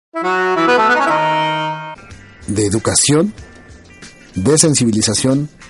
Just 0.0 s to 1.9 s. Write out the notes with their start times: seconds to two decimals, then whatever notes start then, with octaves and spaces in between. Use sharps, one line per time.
0.15 E4
0.23 F#3 F#4
0.56 E3 E4
0.67 B3 B4
0.78 A3 A4
0.89 B3
0.95 D#4
1.00 C#4
1.06 E4
1.10 D#3 D#4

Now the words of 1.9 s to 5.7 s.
de educación, de sensibilización